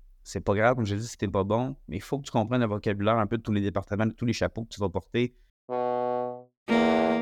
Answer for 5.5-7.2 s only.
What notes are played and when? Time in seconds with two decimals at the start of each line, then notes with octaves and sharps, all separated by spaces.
5.70 B2
6.69 E2 A#3